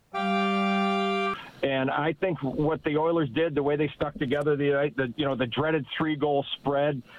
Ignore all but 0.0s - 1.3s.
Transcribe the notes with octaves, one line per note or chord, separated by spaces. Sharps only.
G3 G4 F5 G5